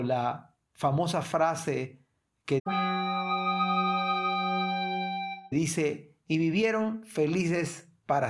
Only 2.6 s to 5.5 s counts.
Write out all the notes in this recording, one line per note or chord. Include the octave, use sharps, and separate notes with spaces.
F#3 G5 D#6